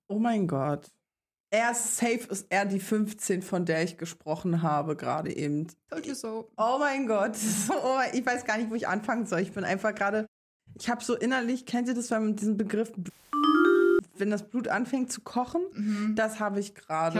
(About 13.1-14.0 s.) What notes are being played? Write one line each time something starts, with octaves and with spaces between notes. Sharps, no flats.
D4
D#4
F4
G4
F4